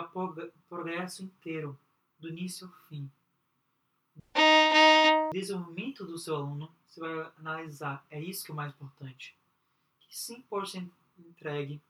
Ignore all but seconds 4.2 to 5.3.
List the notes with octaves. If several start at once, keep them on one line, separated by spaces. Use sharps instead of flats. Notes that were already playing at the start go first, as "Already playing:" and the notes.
D#4
D#4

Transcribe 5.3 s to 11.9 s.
desenvolvimento do seu aluno, você vai analisar. É isso que é o mais importante. Que sim pode ser entregue